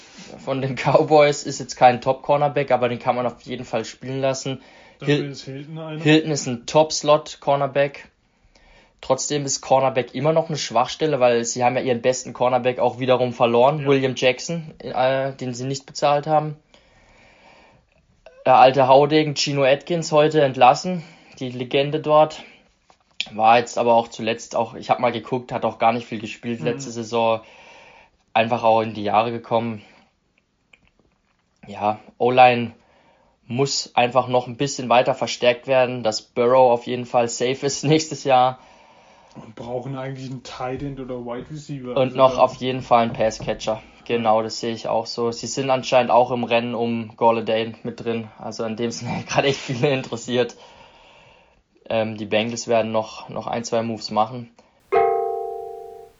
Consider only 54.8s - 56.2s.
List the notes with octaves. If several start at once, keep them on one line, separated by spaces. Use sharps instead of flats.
G4 A4 A#4 F5 G5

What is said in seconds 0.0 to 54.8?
von den Cowboys ist jetzt kein Top-Cornerback, aber den kann man auf jeden Fall spielen lassen. Hil ist Hilton, Hilton ist ein Top-Slot-Cornerback. Trotzdem ist Cornerback immer noch eine Schwachstelle, weil sie haben ja ihren besten Cornerback auch wiederum verloren, ja. William Jackson, äh, den sie nicht bezahlt haben. Der alte Haudegen Chino Atkins heute entlassen, die Legende dort. War jetzt aber auch zuletzt auch, ich habe mal geguckt, hat auch gar nicht viel gespielt mhm. letzte Saison. Einfach auch in die Jahre gekommen. Ja, O-Line muss einfach noch ein bisschen weiter verstärkt werden, dass Burrow auf jeden Fall safe ist nächstes Jahr. Und brauchen eigentlich einen Tight End oder Wide Receiver. Und also noch auf jeden Fall einen Passcatcher. Genau, das sehe ich auch so. Sie sind anscheinend auch im Rennen um Golladay mit drin. Also an dem sind gerade echt viele interessiert. Ähm, die Bengals werden noch, noch ein, zwei Moves machen.